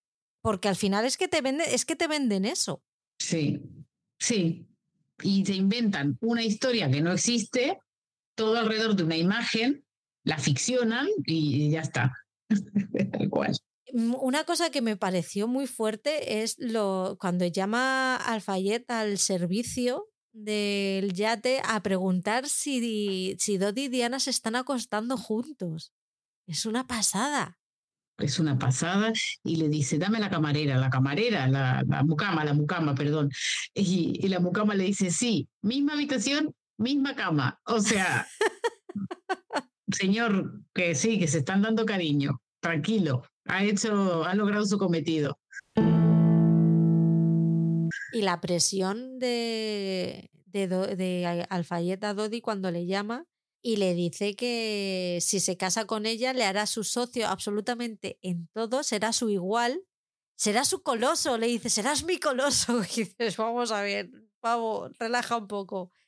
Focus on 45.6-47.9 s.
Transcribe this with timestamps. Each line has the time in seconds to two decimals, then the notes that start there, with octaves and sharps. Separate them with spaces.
45.77 E3 A3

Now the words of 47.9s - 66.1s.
Y la presión de, de, de Alfayet a Dodi cuando le llama y le dice que si se casa con ella le hará su socio absolutamente en todo, será su igual, será su coloso, le dice, serás mi coloso. Y dices, vamos a ver, vamos, relaja un poco.